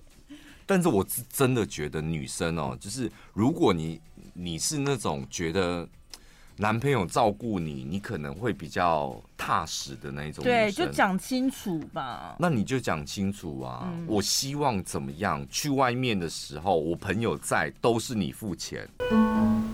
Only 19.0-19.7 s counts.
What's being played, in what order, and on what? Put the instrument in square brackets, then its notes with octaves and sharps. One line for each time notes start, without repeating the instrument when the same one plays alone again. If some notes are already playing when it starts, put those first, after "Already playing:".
Already playing: [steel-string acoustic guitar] B4
A3
G#2